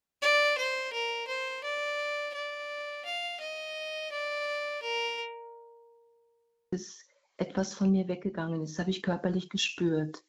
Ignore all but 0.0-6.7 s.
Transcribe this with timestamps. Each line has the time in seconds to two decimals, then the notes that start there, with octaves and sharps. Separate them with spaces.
0.22 D5
0.58 C5
0.93 A#4
1.28 C5
1.64 D5
2.34 D5
3.05 F5
3.41 D#5
4.12 D5
4.82 A#4